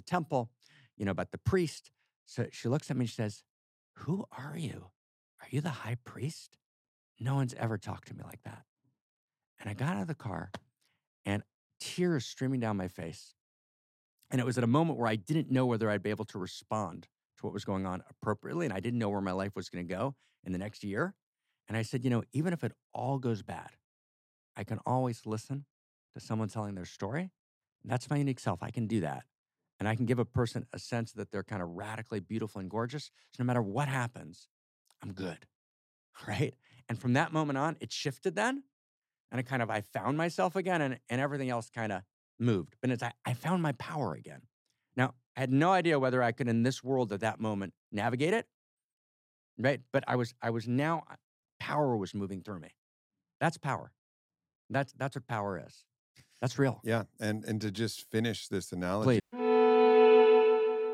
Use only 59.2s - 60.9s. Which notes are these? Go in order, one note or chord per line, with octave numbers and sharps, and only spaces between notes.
B3 A4